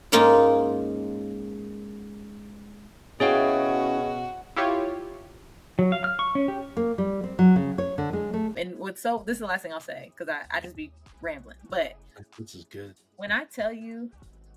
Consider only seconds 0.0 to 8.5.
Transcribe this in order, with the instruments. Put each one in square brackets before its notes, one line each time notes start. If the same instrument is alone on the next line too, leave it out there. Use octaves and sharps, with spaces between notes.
[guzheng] G#2 G#3 A#3 C#4 D#4 F4
[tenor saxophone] B2 [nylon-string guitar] C#4 E4 F5 [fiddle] F#4 [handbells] G#4 C#5 G5
[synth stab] E4 F4 G4 C#5
[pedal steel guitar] F#3
F5
F6
C#6
C#4
G4
[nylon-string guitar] A#3
G3
C4
F#3
C#3
C#5
D3
G#3
A3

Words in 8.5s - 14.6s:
And what's so this is the last thing I'll say because I, I just be rambling. But this is good. When I tell you